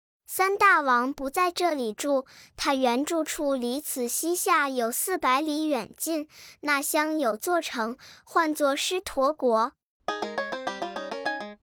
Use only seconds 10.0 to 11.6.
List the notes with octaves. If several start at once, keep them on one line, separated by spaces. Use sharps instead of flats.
D#4 G#4
G#3 A#4
G#3 C#5
C4 C5
G3 G4
G3 F4
C#4 D#4
C#4 A#4
D#4 G#5
G#3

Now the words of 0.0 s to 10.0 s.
三大王不在这里住，他原住处离此西下有四百里远近。那乡有座城，唤作狮驼国。